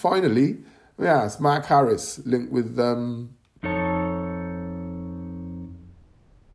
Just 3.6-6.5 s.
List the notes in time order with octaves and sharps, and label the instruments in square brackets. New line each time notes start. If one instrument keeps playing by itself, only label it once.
[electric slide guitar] F2 D#4 A4 C#5 A5